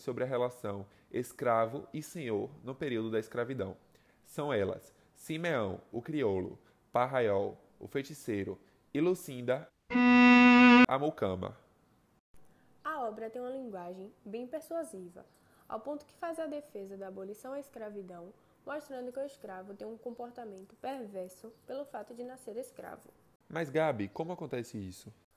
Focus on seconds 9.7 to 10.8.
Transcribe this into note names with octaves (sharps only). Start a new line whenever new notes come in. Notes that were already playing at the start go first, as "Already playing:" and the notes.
B3